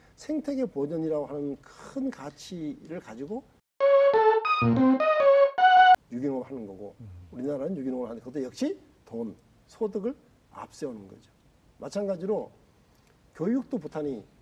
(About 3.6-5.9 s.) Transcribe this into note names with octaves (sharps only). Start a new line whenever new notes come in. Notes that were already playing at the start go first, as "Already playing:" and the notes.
C#5
A4
D#6
A#2
C4
D#5
C#5
F#5
F#5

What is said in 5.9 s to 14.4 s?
유기농업을 하는 거고 우리나라는 유기농을 하는 것도 역시 돈, 소득을 앞세우는 거죠. 마찬가지로 교육도 부탄이